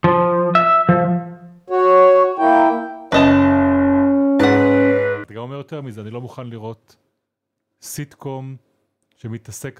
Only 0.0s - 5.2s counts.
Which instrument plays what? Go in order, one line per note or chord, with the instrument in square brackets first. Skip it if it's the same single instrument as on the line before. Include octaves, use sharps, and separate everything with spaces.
[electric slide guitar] F3
E5
F3
[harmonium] F#4 C#5
A#3 E4 G5
[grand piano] F#1 E7 [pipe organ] C#4 [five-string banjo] B4 D#5 A5
[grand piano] G#2 [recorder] B4 [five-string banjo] F#5 A5